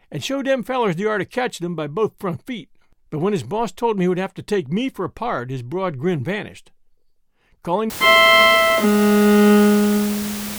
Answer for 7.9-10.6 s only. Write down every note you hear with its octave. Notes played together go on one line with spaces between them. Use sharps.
E5 C6
G#3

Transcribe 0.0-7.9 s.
and show them fellers the art of catching them by both front feet. But when his boss told him he would have to take me for a pard, his broad grin vanished. Calling